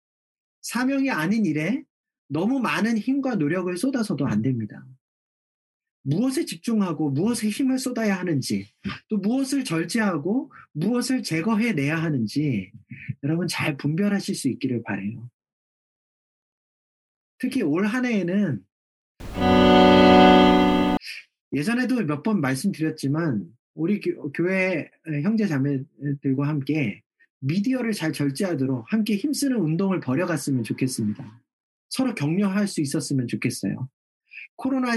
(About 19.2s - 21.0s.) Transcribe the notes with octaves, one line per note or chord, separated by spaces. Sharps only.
F#2 B3 D4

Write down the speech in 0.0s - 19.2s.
사명이 아닌 일에 너무 많은 힘과 노력을 쏟아서도 안 됩니다. 무엇에 집중하고 무엇에 힘을 쏟아야 하는지, 또 무엇을 절제하고 무엇을 제거해 내야 하는지 여러분 잘 분별하실 수 있기를 바래요. 특히 올한 해에는